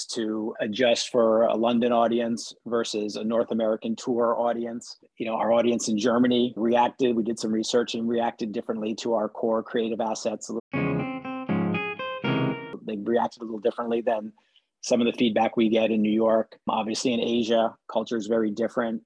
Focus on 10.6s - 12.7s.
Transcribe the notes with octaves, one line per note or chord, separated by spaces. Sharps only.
E2 C#3 F3 G#3 C#4
C4
C4
G#2 F3 G#3 C#4
G#4
C5
C#2 C3 E3 G#3 A#4